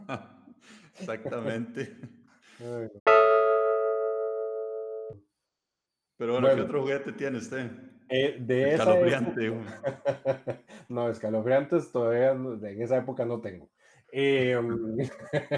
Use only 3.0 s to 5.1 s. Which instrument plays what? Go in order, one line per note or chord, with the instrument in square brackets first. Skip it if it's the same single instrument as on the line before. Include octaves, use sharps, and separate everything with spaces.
[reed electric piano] A4 C#5 E5 D#6 F6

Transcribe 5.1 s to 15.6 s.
Pero bueno, ¿qué otro juguete tiene usted? Eh, de escalofriante. no, escalofriantes todavía en esa época no tengo. Em,